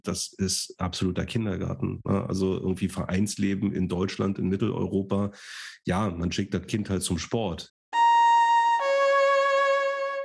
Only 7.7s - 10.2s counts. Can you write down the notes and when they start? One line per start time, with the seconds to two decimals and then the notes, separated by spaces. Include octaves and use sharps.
7.94 A#5
8.81 C#5